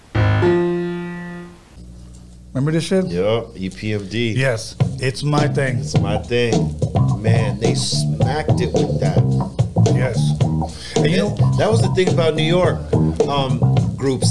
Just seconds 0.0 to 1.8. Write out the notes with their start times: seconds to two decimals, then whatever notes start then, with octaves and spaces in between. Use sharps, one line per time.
0.15 G#1
0.42 F3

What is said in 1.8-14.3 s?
Remember this shit? yeah, EPMD. Yes, it's my thing. It's my thing. Man, they smacked it with that. Yes, and you know, that was the thing about New York um, groups.